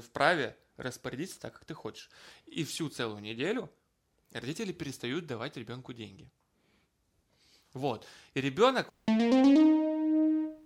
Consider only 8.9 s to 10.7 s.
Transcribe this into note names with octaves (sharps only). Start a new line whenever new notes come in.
A3
A#3
C4
C#4
D#4